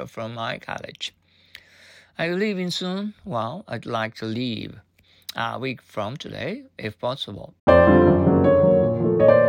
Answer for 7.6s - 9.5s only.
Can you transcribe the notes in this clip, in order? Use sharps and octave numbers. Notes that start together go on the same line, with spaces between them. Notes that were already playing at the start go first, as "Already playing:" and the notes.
F2 C5 D5
D3 G3 C4 F4
F#2
C#3 F#3 A#3
D3 C#5
F#3 A#3
A#2
F3 A3
A#2 C#5 D#5
C5 D5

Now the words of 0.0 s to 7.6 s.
from my college. Are you leaving soon? Well, I'd like to leave a week from today, if possible.